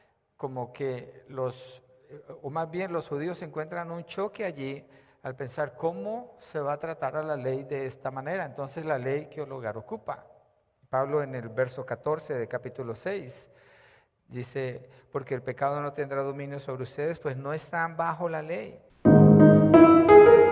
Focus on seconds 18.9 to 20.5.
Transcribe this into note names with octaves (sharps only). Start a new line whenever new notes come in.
A1 G#2 D#3 D#4
D#4
E4
G#4
A#4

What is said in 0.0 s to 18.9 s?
como que los, o más bien los judíos encuentran un choque allí al pensar cómo se va a tratar a la ley de esta manera. Entonces, la ley que el hogar ocupa. Pablo en el verso 14 de capítulo 6 dice, porque el pecado no tendrá dominio sobre ustedes, pues no están bajo la ley,